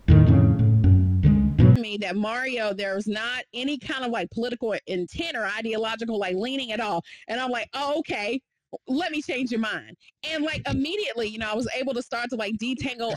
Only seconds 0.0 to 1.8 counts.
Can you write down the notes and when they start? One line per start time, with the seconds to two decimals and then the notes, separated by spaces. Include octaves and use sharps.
0.08 E2 A2 D#3
0.26 F2 A2 C#3
0.59 A2
0.84 F#2
1.23 C#2 D3 F3 G#3
1.58 G#2 B2 E3 F#3